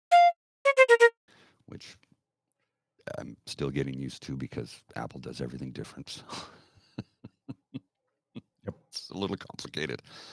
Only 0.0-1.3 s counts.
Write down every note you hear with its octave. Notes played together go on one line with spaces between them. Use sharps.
F5
C#5
C5
A#4
A#4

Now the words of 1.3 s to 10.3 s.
which I'm still getting used to because Apple does everything different. so. Yep. It's a little complicated.